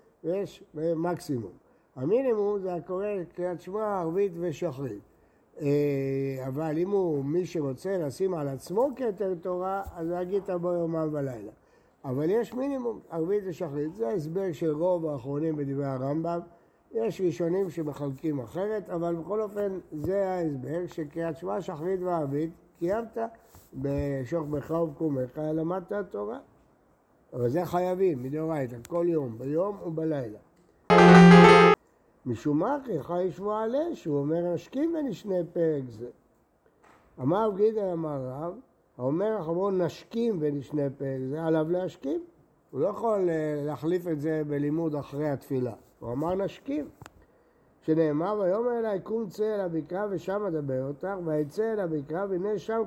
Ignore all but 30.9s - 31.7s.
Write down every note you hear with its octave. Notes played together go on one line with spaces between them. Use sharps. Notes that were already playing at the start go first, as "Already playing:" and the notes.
Already playing: F3 G#4 A4 D#5
G4
F#4
G4
G#4
A4
F3 G#4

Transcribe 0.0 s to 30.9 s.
ויש מקסימום. המינימום זה הקורא קריאת שמע, ערבית ושחרית. אה, אבל אם הוא, מי שרוצה לשים על עצמו כתר תורה, אז להגיד בו יומם ולילה. אבל יש מינימום, ערבית ושחרית. זה ההסבר של רוב האחרונים בדברי הרמב"ם. יש ראשונים שמחלקים אחרת, אבל בכל אופן זה ההסבר שקריאת שמע, שחרית וערבית, קיימת בשוך בך ובקומך, למדת תורה. אבל זה חייבים, מדאורייתא, כל יום, ביום ובלילה.